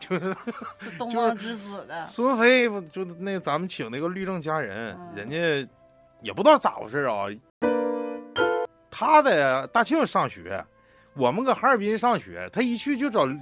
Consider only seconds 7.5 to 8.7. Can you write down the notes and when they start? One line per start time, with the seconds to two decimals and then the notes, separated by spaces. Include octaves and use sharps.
7.62 A#3 D4 B4
8.36 F4 A4 B4 F6 G7